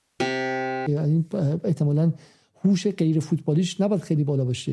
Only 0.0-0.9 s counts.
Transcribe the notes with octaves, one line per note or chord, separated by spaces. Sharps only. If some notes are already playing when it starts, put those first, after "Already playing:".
C3